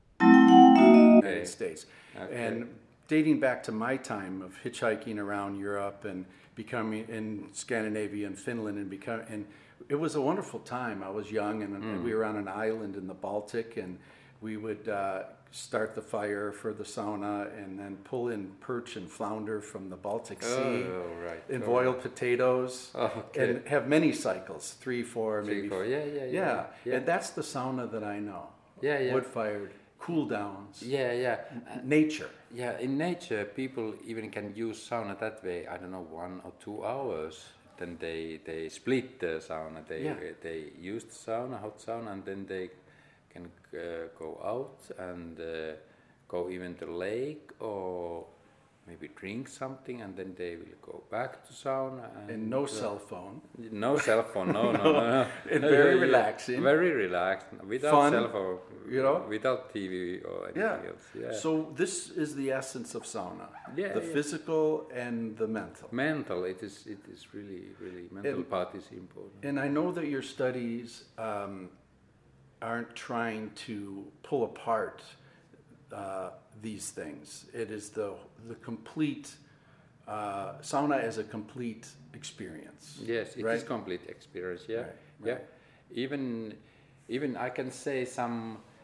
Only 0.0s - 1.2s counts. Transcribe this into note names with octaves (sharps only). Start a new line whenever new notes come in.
F#3 A3 C4 E4 A5
G5
F#5
F#5
A#3 D#4 F#4 E5
D#5